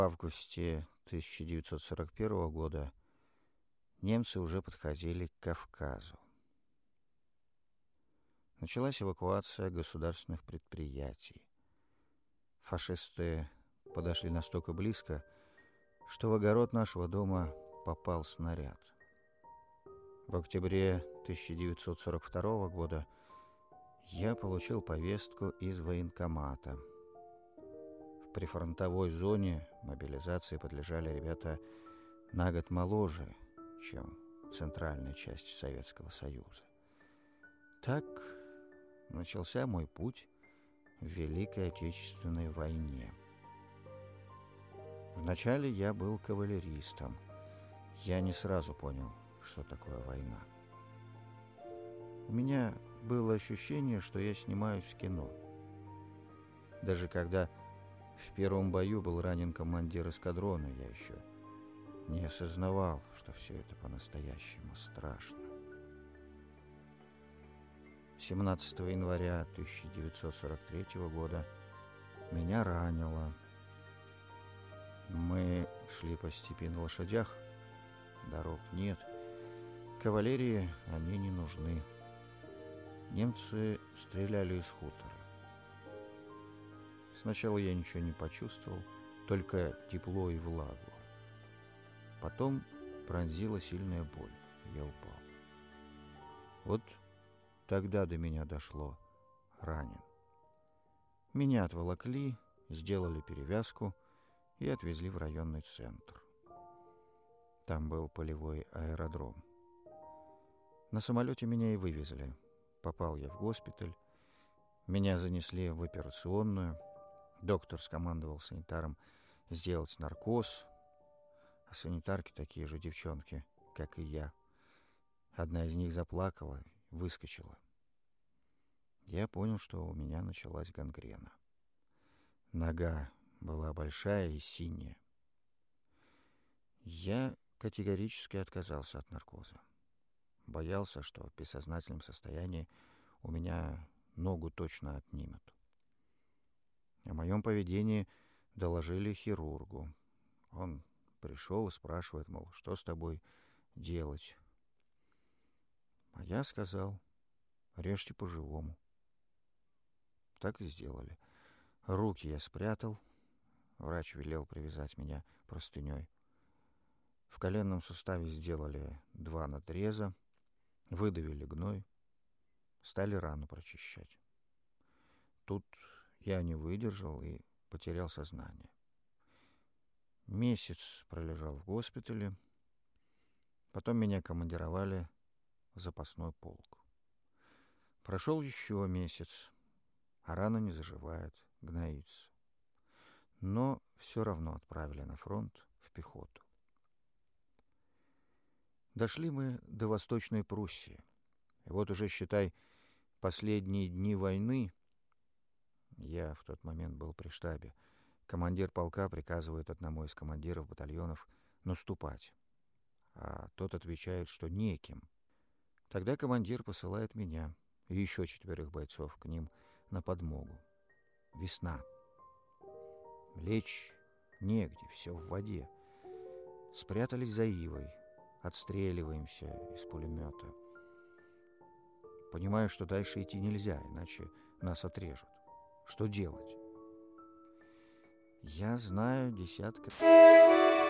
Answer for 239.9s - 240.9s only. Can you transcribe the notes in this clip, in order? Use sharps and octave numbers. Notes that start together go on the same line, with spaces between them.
E4 G#4
F#4 D5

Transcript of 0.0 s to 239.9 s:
августе 1941 года немцы уже подходили к Кавказу. Началась эвакуация государственных предприятий. Фашисты подошли настолько близко, что в огород нашего дома попал снаряд. В октябре 1942 года я получил повестку из военкомата– прифронтовой зоне мобилизации подлежали ребята на год моложе, чем центральная часть Советского Союза. Так начался мой путь в Великой Отечественной войне. Вначале я был кавалеристом. Я не сразу понял, что такое война. У меня было ощущение, что я снимаюсь в кино. Даже когда в первом бою был ранен командир эскадрона, я еще не осознавал, что все это по-настоящему страшно. 17 января 1943 года меня ранило. Мы шли по степи на лошадях, дорог нет, кавалерии они не нужны. Немцы стреляли из хутора. Сначала я ничего не почувствовал, только тепло и влагу. Потом пронзила сильная боль, я упал. Вот тогда до меня дошло. Ранен. Меня отволокли, сделали перевязку и отвезли в районный центр. Там был полевой аэродром. На самолете меня и вывезли. Попал я в госпиталь. Меня занесли в операционную. Доктор скомандовал санитарам сделать наркоз, а санитарки такие же девчонки, как и я. Одна из них заплакала, выскочила. Я понял, что у меня началась гангрена. Нога была большая и синяя. Я категорически отказался от наркоза. Боялся, что в бессознательном состоянии у меня ногу точно отнимут. О моем поведении доложили хирургу. Он пришел и спрашивает, мол, что с тобой делать? А я сказал, режьте по-живому. Так и сделали. Руки я спрятал. Врач велел привязать меня простыней. В коленном суставе сделали два надреза, выдавили гной, стали рану прочищать. Тут я не выдержал и потерял сознание. Месяц пролежал в госпитале. Потом меня командировали в запасной полк. Прошел еще месяц, а рана не заживает, гноится. Но все равно отправили на фронт в пехоту. Дошли мы до Восточной Пруссии. И вот уже, считай, последние дни войны я в тот момент был при штабе. Командир полка приказывает одному из командиров батальонов наступать. А тот отвечает, что неким. Тогда командир посылает меня и еще четверых бойцов к ним на подмогу. Весна. Лечь негде, все в воде. Спрятались за ивой, отстреливаемся из пулемета. Понимаю, что дальше идти нельзя, иначе нас отрежут. Что делать? Я знаю десятка